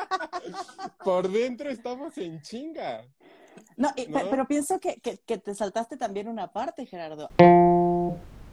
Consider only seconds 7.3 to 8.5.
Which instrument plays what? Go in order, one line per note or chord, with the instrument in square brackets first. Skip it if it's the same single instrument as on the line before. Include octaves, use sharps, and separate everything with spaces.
[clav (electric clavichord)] F3